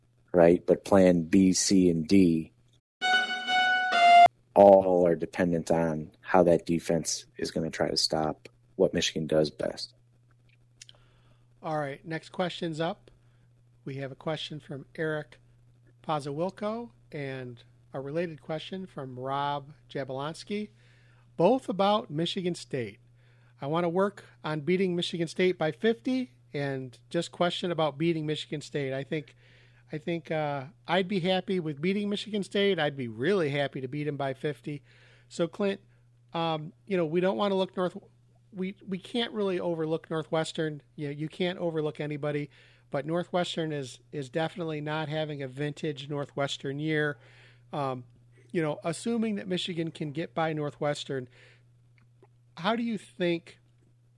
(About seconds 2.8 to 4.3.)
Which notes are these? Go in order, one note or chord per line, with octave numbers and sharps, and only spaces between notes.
F#5
F#5
F5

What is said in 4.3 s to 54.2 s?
all are dependent on how that defense is going to try to stop what Michigan does best. All right, next question's up. We have a question from Eric Pozawilko and a related question from Rob Jablonski, both about Michigan State. I want to work on beating Michigan State by 50 and just question about beating Michigan State. I think I think uh, I'd be happy with beating Michigan State. I'd be really happy to beat them by 50. So Clint, um, you know, we don't want to look north. We we can't really overlook Northwestern. You know, you can't overlook anybody, but Northwestern is is definitely not having a vintage Northwestern year. Um, you know, assuming that Michigan can get by Northwestern, how do you think